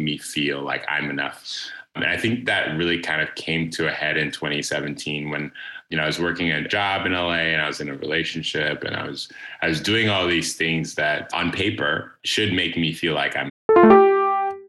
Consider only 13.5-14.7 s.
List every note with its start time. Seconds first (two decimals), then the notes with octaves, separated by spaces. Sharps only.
13.69 A4
13.76 F4
13.83 A3
13.90 G4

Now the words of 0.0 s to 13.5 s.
me feel like I'm enough. And I think that really kind of came to a head in 2017 when, you know, I was working a job in LA and I was in a relationship and I was I was doing all these things that on paper should make me feel like I'm